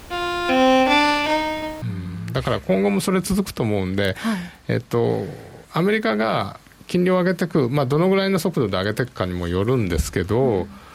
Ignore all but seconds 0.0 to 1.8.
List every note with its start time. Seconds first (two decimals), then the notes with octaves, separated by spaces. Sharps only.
0.11 F4
0.49 C4
0.88 D4
1.28 D#4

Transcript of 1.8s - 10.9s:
うん、だから今後もそれ続くと思うんで、はい、えっと、アメリカが金利を上げていく、まあ、どのぐらいの速度で上げていくかにもよるんですけど、うん、